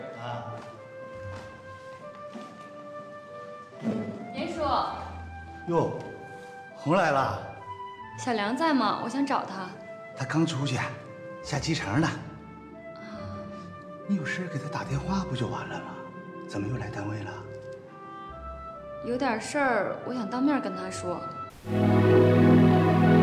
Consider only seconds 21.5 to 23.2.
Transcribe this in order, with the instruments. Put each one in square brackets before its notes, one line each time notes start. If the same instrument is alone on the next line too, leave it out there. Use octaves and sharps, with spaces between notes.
[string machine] G#2 E3 G#3 B3 F#4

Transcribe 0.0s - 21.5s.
啊，严叔，哟，红来了，小梁在吗？我想找他。他刚出去，下机场了。你有事给他打电话不就完了吗？怎么又来单位了？有点事儿，我想当面跟他说。